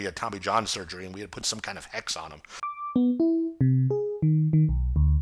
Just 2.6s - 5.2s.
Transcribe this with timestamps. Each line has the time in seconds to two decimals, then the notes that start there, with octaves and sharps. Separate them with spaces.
2.63 D6
2.96 B3
3.20 E4
3.61 C3
3.91 G#4
4.22 D#3
4.53 D#3
4.69 B1
4.96 D2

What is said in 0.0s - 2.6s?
had Tommy John surgery, and we had put some kind of hex on him.